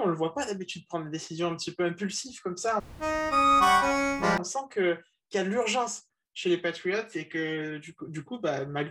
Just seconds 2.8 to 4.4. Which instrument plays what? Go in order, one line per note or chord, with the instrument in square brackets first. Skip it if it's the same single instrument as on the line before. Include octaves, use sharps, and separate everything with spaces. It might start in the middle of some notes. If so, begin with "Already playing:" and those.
[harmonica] D#4
C#4 D#6
G3 F#5 C#6
C#4
F3 G3 G#3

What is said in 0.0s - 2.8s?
On le voit pas d'habitude prendre des décisions un petit peu impulsives comme ça.